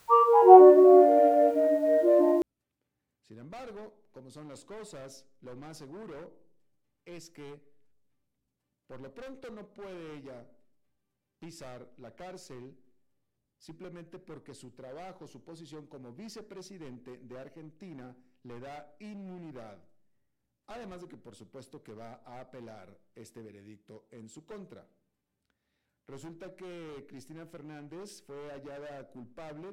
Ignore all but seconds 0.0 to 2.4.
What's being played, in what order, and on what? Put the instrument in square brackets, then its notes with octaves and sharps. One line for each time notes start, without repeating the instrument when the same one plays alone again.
[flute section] A#4 A#5 D6
A#4
G#5 B5
F#4 F#5 A#5
D4 D5
F#4 D#5
D5 F5
D4
A#4
D4
A#4
D4 D#5
D4
D#5
A#4
F4 D5
D4 D#5